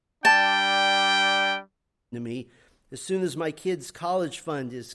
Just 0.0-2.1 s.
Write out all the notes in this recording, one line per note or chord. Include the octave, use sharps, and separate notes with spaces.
G3 D4 G5 A5